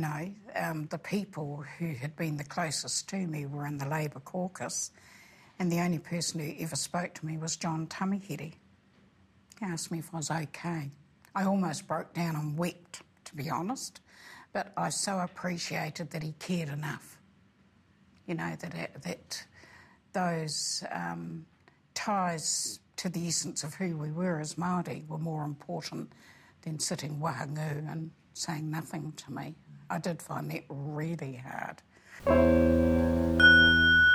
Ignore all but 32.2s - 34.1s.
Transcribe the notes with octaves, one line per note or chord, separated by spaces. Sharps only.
E2 E4 C5 C#5
F#6